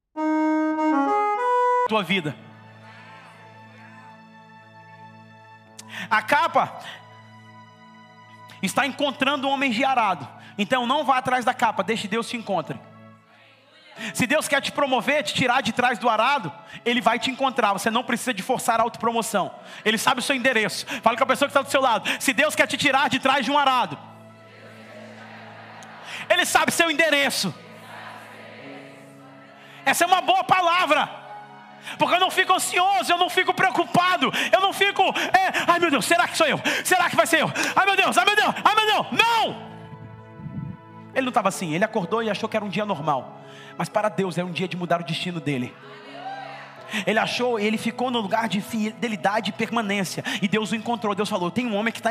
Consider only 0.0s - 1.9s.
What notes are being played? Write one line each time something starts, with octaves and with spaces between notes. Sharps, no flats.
D#4
D#4
C#4
G#4
B4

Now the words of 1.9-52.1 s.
tua vida. A capa está encontrando um homem de arado. Então não vá atrás da capa, deixe Deus te encontre. Se Deus quer te promover, te tirar de trás do arado, Ele vai te encontrar. Você não precisa de forçar a autopromoção. Ele sabe o seu endereço. Fala com a pessoa que está do seu lado. Se Deus quer te tirar de trás de um arado, Ele sabe seu endereço. Essa é uma boa palavra. Porque eu não fico ansioso, eu não fico preocupado, eu não fico, é, ai meu Deus, será que sou eu? Será que vai ser eu? Ai meu Deus, ai meu Deus, ai meu Deus, não! Ele não estava assim, ele acordou e achou que era um dia normal, mas para Deus era um dia de mudar o destino dele. Ele achou, ele ficou no lugar de fidelidade e permanência. E Deus o encontrou. Deus falou: tem um homem que está